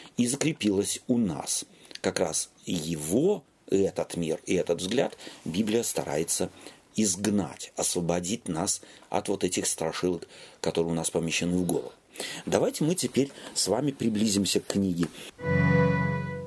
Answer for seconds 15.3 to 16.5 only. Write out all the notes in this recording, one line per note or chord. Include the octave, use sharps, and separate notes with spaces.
F#2 C#3 E3 B4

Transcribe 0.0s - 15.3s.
и закрепилась у нас. Как раз его, этот мир и этот взгляд Библия старается изгнать, освободить нас от вот этих страшилок, которые у нас помещены в голову. Давайте мы теперь с вами приблизимся к книге